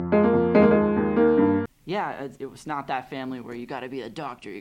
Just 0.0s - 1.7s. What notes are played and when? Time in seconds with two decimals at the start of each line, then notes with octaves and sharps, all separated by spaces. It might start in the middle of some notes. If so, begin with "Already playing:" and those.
Already playing: F2
0.12 F3 G#3
0.24 A#3
0.33 F2
0.54 D#2 G#3
0.62 A#3
0.71 F3 G#3
0.96 D#2
1.16 D#3 A#3
1.38 G2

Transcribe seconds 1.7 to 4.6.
yeah, it, it was not that family where you got to be a doctor, you